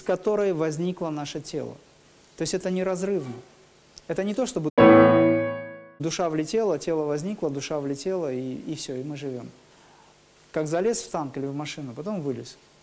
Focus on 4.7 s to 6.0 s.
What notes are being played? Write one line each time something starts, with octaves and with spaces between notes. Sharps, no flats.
A2 E3 B3 C#5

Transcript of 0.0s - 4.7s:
которой возникло наше тело. То есть это неразрывно. Это не то, чтобы